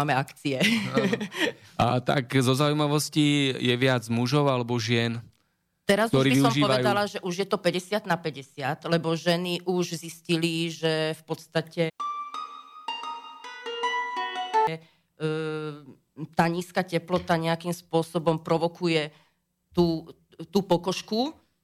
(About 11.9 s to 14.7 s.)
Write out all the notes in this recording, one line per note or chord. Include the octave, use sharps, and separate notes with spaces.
D6
D#6
A#5
D#6
B4
A#4
B5
F#4
F#5
A4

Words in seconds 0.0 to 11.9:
máme akcie. A tak zo zaujímavosti je viac mužov alebo žien? Teraz už by som využívajú- povedala, že už je to 50 na 50, lebo ženy už zistili, že v podstate